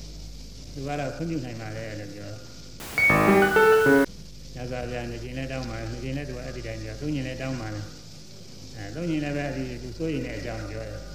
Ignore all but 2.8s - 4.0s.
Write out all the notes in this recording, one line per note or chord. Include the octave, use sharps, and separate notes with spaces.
C#7
G#1
G3
F#6
A4
F#6
C#3